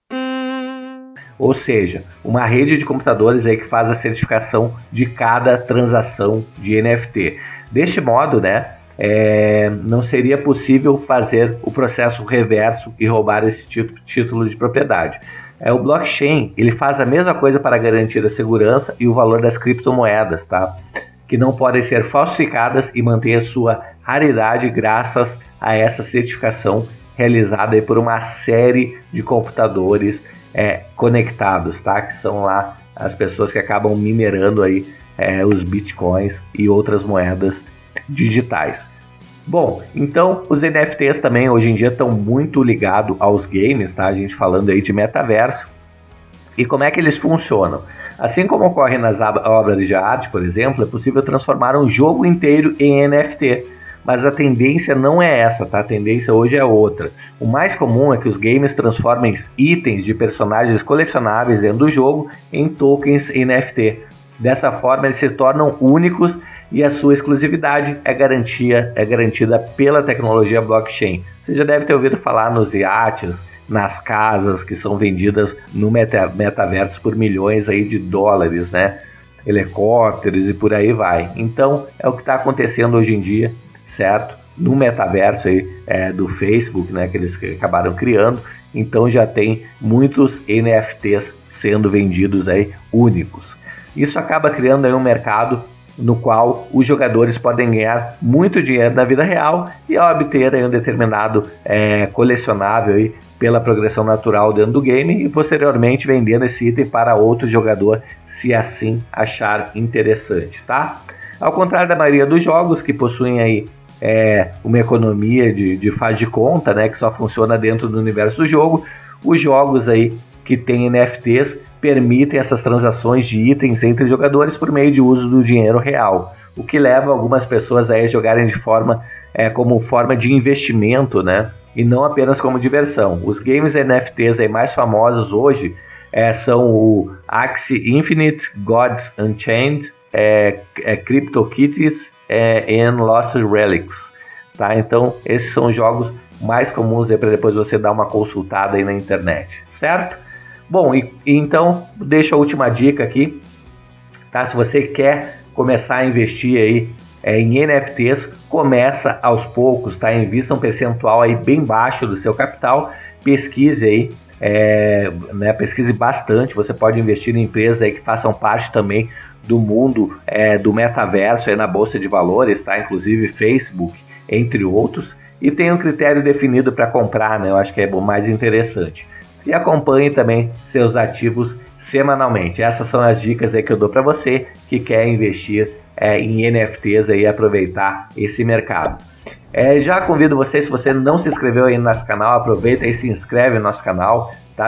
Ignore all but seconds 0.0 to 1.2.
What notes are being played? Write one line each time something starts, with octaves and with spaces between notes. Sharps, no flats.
C4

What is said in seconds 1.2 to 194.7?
ou seja, uma rede de computadores aí que faz a certificação de cada transação de NFT. Deste modo, né, é, não seria possível fazer o processo reverso e roubar esse título de propriedade. É, o blockchain ele faz a mesma coisa para garantir a segurança e o valor das criptomoedas, tá? que não podem ser falsificadas e manter a sua raridade graças a essa certificação realizada por uma série de computadores é, conectados, tá? Que são lá as pessoas que acabam minerando aí é, os bitcoins e outras moedas digitais. Bom, então os NFTs também hoje em dia estão muito ligados aos games, tá? A gente falando aí de metaverso. E como é que eles funcionam? Assim como ocorre nas obras de arte, por exemplo, é possível transformar um jogo inteiro em NFT. Mas a tendência não é essa, tá? A tendência hoje é outra. O mais comum é que os games transformem itens de personagens colecionáveis dentro do jogo em tokens NFT. Dessa forma, eles se tornam únicos e a sua exclusividade é, garantia, é garantida pela tecnologia blockchain. Você já deve ter ouvido falar nos iates, nas casas que são vendidas no meta, metaverso por milhões aí de dólares, né? Helicópteros e por aí vai. Então é o que está acontecendo hoje em dia, certo? No metaverso aí é, do Facebook, né? Que eles acabaram criando. Então já tem muitos NFTs sendo vendidos aí únicos. Isso acaba criando aí um mercado no qual os jogadores podem ganhar muito dinheiro na vida real e obter um determinado é, colecionável aí, pela progressão natural dentro do game e posteriormente vendendo esse item para outro jogador se assim achar interessante, tá? Ao contrário da maioria dos jogos que possuem aí é, uma economia de, de faz de conta, né, que só funciona dentro do universo do jogo, os jogos aí que têm NFTs permitem essas transações de itens entre jogadores por meio de uso do dinheiro real, o que leva algumas pessoas a jogarem de forma é, como forma de investimento, né? E não apenas como diversão. Os games NFTs aí mais famosos hoje é, são o Axie Infinite, Gods Unchained, é, é CryptoKitties é, e Lost Relics. Tá? Então, esses são os jogos mais comuns para depois você dar uma consultada aí na internet, certo? Bom, e, então deixa a última dica aqui, tá? Se você quer começar a investir aí é, em NFTs, começa aos poucos, tá? Invista um percentual aí bem baixo do seu capital, pesquise aí, é, né, pesquise bastante. Você pode investir em empresas aí que façam parte também do mundo é, do metaverso aí na bolsa de valores, tá? Inclusive Facebook, entre outros. E tem um critério definido para comprar, né? Eu acho que é o mais interessante e acompanhe também seus ativos semanalmente. Essas são as dicas aí que eu dou para você que quer investir é, em NFTs e aproveitar esse mercado. É, já convido você, se você não se inscreveu aí no nosso canal, aproveita e se inscreve no nosso canal, tá?